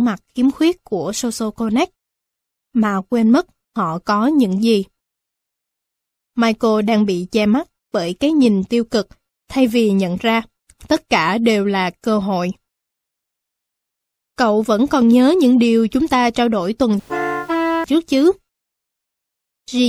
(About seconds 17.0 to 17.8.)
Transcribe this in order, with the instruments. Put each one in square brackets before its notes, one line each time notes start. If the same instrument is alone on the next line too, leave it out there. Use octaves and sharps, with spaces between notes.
[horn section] D3 F4
E4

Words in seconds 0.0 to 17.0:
mặt khiếm khuyết của Social Connect, mà quên mất họ có những gì. Michael đang bị che mắt bởi cái nhìn tiêu cực, thay vì nhận ra tất cả đều là cơ hội. Cậu vẫn còn nhớ những điều chúng ta trao đổi tuần